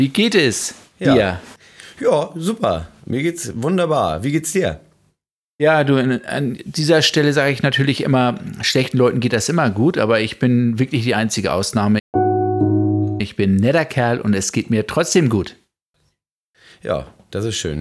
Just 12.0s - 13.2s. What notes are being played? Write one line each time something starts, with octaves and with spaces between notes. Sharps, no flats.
G#2 F#4 F#5
G#2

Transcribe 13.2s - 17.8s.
Ich bin ein netter Kerl und es geht mir trotzdem gut. Ja, das ist schön.